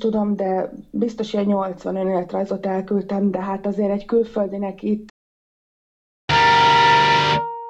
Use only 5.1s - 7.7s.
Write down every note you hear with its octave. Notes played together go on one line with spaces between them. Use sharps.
D2 G3 A#4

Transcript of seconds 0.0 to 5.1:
tudom, de biztos ilyen 80 önéletrajzot elküldtem, de hát azért egy külföldinek itt,